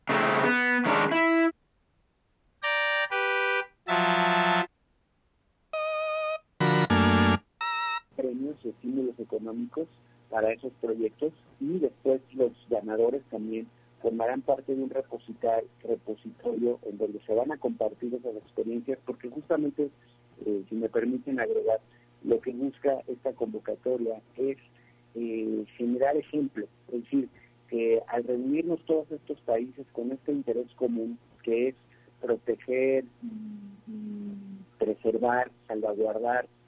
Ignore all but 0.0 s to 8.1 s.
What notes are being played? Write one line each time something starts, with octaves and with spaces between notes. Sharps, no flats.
C#3 A3 C4
B3
D#3 G#3 C#4 D4
E4
D5 G5 A#5
G4 B4
F3 F#3 E5 A5
D#5
D3 F3 F#4 A#4 B5
F#2 A3 A#3 D4 G#5 F6
A#5 E6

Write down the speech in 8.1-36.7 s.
premios y estímulos económicos para esos proyectos y después los ganadores también formarán parte de un repositorio en donde se van a compartir esas experiencias porque justamente, eh, si me permiten agregar, lo que busca esta convocatoria es eh, generar ejemplos, es decir, que al reunirnos todos estos países con este interés común que es proteger preservar, salvaguardar